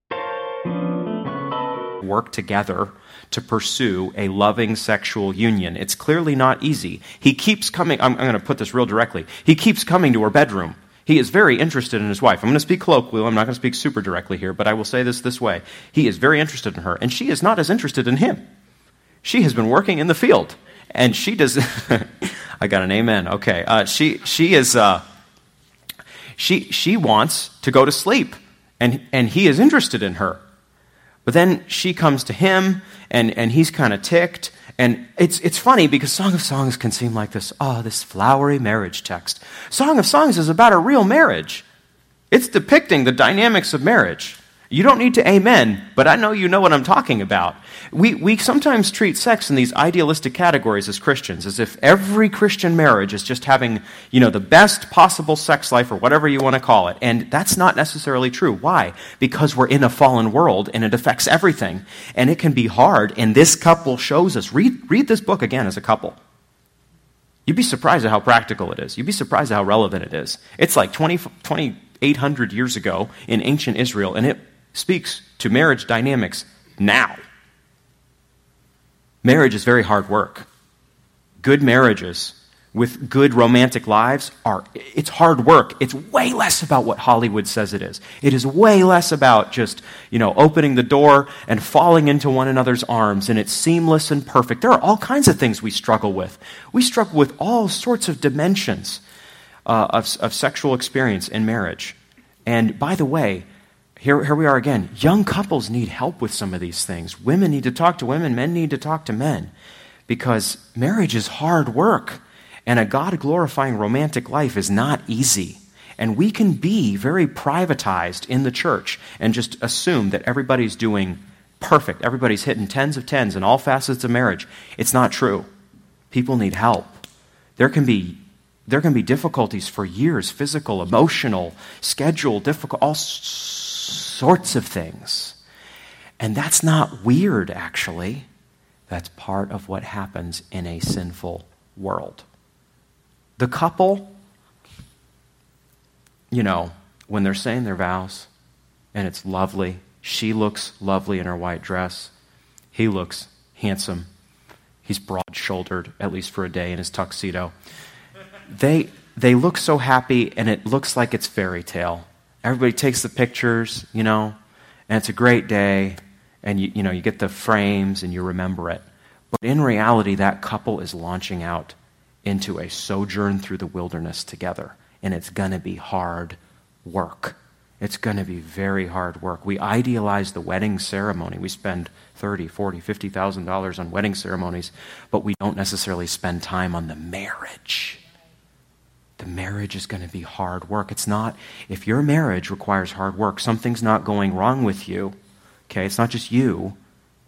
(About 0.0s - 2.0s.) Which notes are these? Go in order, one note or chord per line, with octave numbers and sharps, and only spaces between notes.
A#4 C5 C#5 F5 A5
F3 B3 C#4 D4
A3
C#3 B3 C#6 F#6
B4 D#5 A5 B5 E6
F#4 A#4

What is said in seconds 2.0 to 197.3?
work together to pursue a loving sexual union. It's clearly not easy. He keeps coming, I'm, I'm going to put this real directly. He keeps coming to her bedroom. He is very interested in his wife. I'm going to speak colloquially. I'm not going to speak super directly here, but I will say this this way. He is very interested in her, and she is not as interested in him. She has been working in the field, and she does. I got an amen. Okay. Uh, she, she is. Uh, she, she wants to go to sleep and, and he is interested in her. But then she comes to him, and, and he's kind of ticked. And it's, it's funny because Song of Songs can seem like this, oh, this flowery marriage text. Song of Songs is about a real marriage, it's depicting the dynamics of marriage. You don't need to amen, but I know you know what I'm talking about. We, we sometimes treat sex in these idealistic categories as Christians, as if every Christian marriage is just having, you know, the best possible sex life or whatever you want to call it. And that's not necessarily true. Why? Because we're in a fallen world and it affects everything. And it can be hard. And this couple shows us. Read, read this book again as a couple. You'd be surprised at how practical it is. You'd be surprised at how relevant it is. It's like 20, 2,800 years ago in ancient Israel, and it speaks to marriage dynamics now. Marriage is very hard work. Good marriages with good romantic lives are it's hard work. It's way less about what Hollywood says it is. It is way less about just, you know, opening the door and falling into one another's arms and it's seamless and perfect. There are all kinds of things we struggle with. We struggle with all sorts of dimensions uh, of, of sexual experience in marriage. And by the way, here, here we are again. Young couples need help with some of these things. Women need to talk to women, men need to talk to men. Because marriage is hard work, and a God glorifying romantic life is not easy. And we can be very privatized in the church and just assume that everybody's doing perfect. Everybody's hitting tens of tens in all facets of marriage. It's not true. People need help. There can be there can be difficulties for years, physical, emotional, schedule, difficult, all sorts of things. And that's not weird, actually. That's part of what happens in a sinful world. The couple, you know, when they're saying their vows, and it's lovely, she looks lovely in her white dress, he looks handsome, he's broad shouldered, at least for a day, in his tuxedo. They, they look so happy, and it looks like it's fairy tale. Everybody takes the pictures, you know, and it's a great day, and you, you know, you get the frames and you remember it. But in reality, that couple is launching out into a sojourn through the wilderness together, and it's going to be hard work. It's going to be very hard work. We idealize the wedding ceremony. We spend 30, 40, 50,000 dollars on wedding ceremonies, but we don't necessarily spend time on the marriage. The marriage is going to be hard work. It's not if your marriage requires hard work, something's not going wrong with you. Okay? It's not just you.